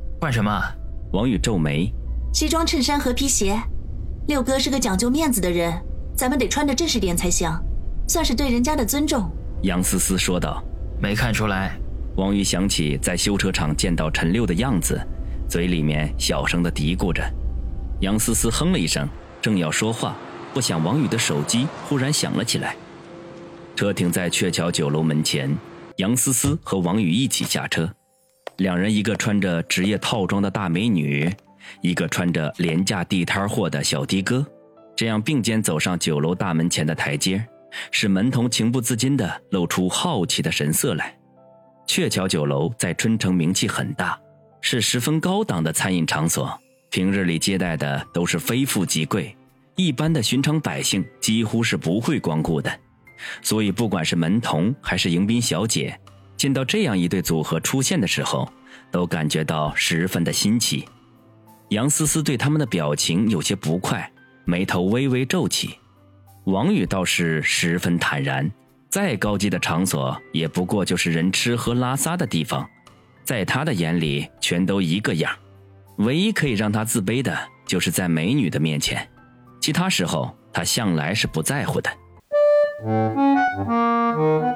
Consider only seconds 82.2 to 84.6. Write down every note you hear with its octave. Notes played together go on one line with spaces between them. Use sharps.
D5
A2
C#4
F#5
G2
A#3
D#3
B3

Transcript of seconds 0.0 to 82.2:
换什么？王宇皱眉。西装衬衫和皮鞋。六哥是个讲究面子的人，咱们得穿着正式点才行，算是对人家的尊重。杨思思说道。没看出来。王宇想起在修车厂见到陈六的样子，嘴里面小声的嘀咕着。杨思思哼了一声，正要说话，不想王宇的手机忽然响了起来。车停在鹊桥酒楼门前，杨思思和王宇一起下车，两人一个穿着职业套装的大美女，一个穿着廉价地摊货的小的哥，这样并肩走上酒楼大门前的台阶，使门童情不自禁地露出好奇的神色来。鹊桥酒楼在春城名气很大，是十分高档的餐饮场所。平日里接待的都是非富即贵，一般的寻常百姓几乎是不会光顾的。所以，不管是门童还是迎宾小姐，见到这样一对组合出现的时候，都感觉到十分的新奇。杨思思对他们的表情有些不快，眉头微微皱起。王宇倒是十分坦然。再高级的场所，也不过就是人吃喝拉撒的地方，在他的眼里，全都一个样。唯一可以让他自卑的，就是在美女的面前，其他时候他向来是不在乎的。